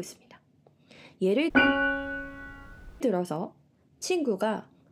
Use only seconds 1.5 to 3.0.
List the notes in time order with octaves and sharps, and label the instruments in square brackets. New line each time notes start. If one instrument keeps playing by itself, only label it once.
[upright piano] C#4 F#6 D7 F7